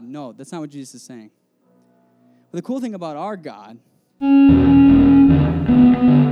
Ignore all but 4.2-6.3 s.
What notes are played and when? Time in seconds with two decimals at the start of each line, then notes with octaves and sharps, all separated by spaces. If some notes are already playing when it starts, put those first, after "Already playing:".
Already playing: C#4
4.49 E2 B2
4.89 E1
5.28 E2 D3
5.68 D2 B3
5.94 B3
6.07 D3